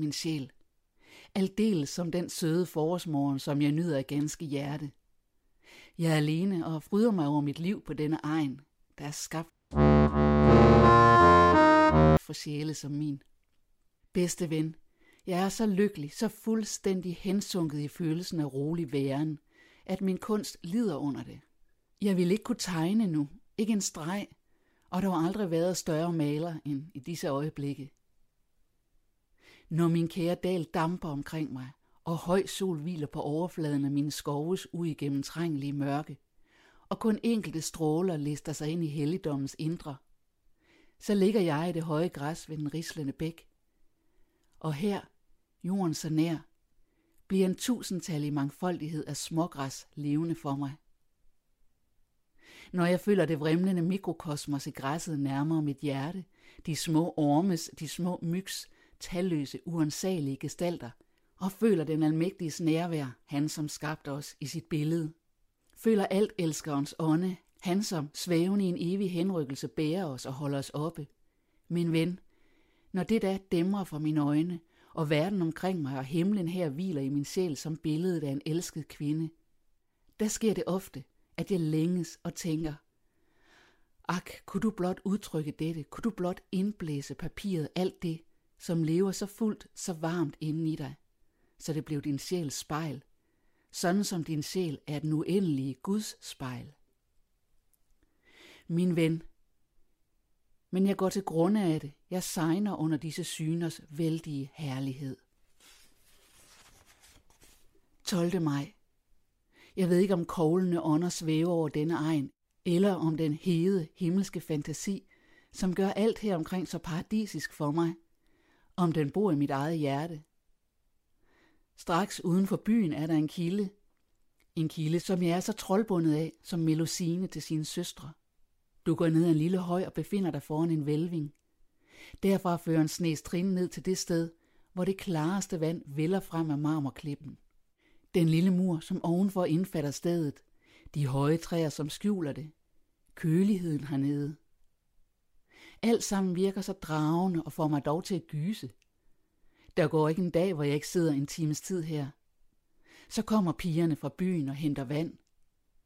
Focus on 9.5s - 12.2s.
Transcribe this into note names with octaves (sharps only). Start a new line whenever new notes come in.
D2
D2
A#2
F4
F2
D#4
D#2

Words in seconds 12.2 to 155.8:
for sjæle som min. Bedste ven, jeg er så lykkelig, så fuldstændig hensunket i følelsen af rolig væren, at min kunst lider under det. Jeg vil ikke kunne tegne nu, ikke en streg, og der har aldrig været større maler end i disse øjeblikke. Når min kære dal damper omkring mig, og høj sol hviler på overfladen af mine skoves uigennemtrængelige mørke, og kun enkelte stråler lister sig ind i helligdommens indre, så ligger jeg i det høje græs ved den rislende bæk. Og her, jorden så nær, bliver en tusindtallig mangfoldighed af smågræs levende for mig. Når jeg føler det vrimlende mikrokosmos i græsset nærmere mit hjerte, de små ormes, de små mygs, talløse, uansagelige gestalter, og føler den almægtiges nærvær, han som skabte os i sit billede. Føler alt elskerens ånde, han som svævende i en evig henrykkelse bærer os og holder os oppe. Min ven, når det der dæmrer fra mine øjne, og verden omkring mig og himlen her hviler i min sjæl som billedet af en elsket kvinde, der sker det ofte, at jeg længes og tænker, Ak, kunne du blot udtrykke dette, kunne du blot indblæse papiret alt det, som lever så fuldt, så varmt inden i dig, så det blev din sjæls spejl, sådan som din sjæl er den uendelige Guds spejl. Min ven, men jeg går til grunde af det. Jeg sejner under disse syners vældige herlighed. 12. maj. Jeg ved ikke, om koglende ånder svæver over denne egen, eller om den hede himmelske fantasi, som gør alt her omkring så paradisisk for mig, om den bor i mit eget hjerte. Straks uden for byen er der en kilde. En kilde, som jeg er så troldbundet af, som Melusine til sine søstre. Du går ned ad en lille høj og befinder dig foran en vælving. Derfra fører en snes trin ned til det sted, hvor det klareste vand vælger frem af marmorklippen. Den lille mur, som ovenfor indfatter stedet. De høje træer, som skjuler det. Køligheden hernede. Alt sammen virker så dragende og får mig dog til at gyse. Der går ikke en dag, hvor jeg ikke sidder en times tid her. Så kommer pigerne fra byen og henter vand.